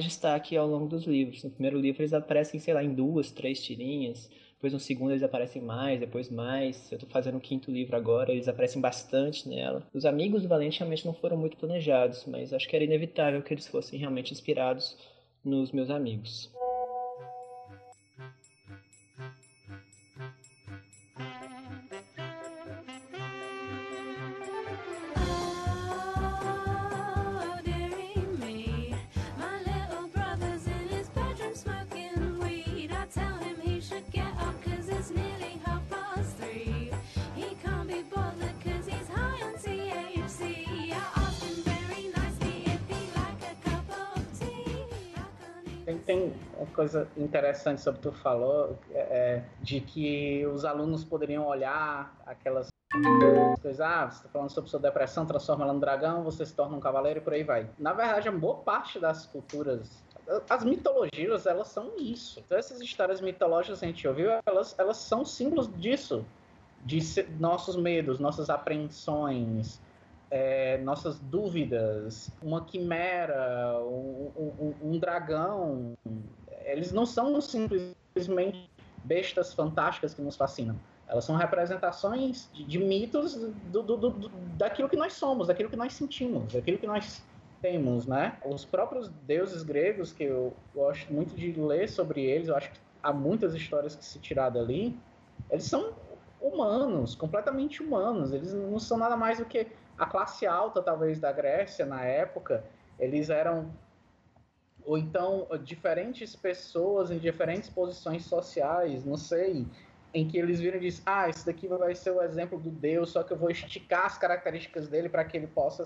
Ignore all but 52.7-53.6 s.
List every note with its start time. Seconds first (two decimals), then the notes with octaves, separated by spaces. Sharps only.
52.91 B2 D4 C#6 A6
53.03 A#3 C4 A#4 G5 C6 A6
53.21 G4 G#4 A#4 C5 C#5
53.36 F#5